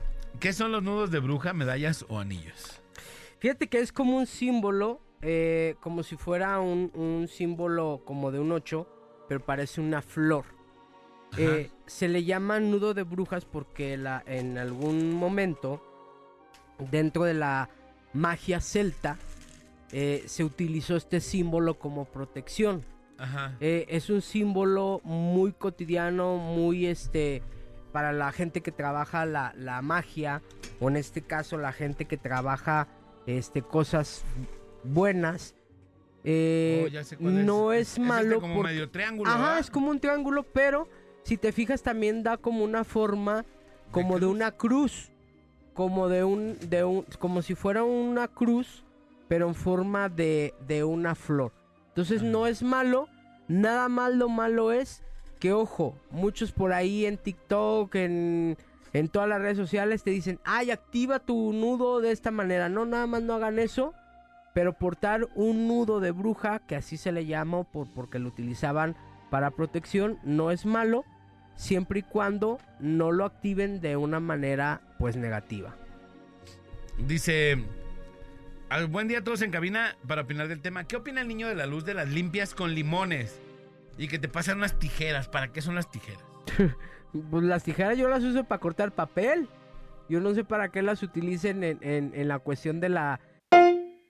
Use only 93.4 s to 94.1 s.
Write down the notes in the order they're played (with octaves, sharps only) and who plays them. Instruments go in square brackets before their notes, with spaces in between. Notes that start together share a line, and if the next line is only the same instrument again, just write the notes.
[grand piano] F4 F5